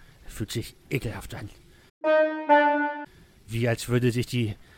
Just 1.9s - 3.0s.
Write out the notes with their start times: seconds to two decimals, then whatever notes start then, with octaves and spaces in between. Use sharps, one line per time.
2.04 D#4
2.50 D4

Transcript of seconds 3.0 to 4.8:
Wie als würde sich die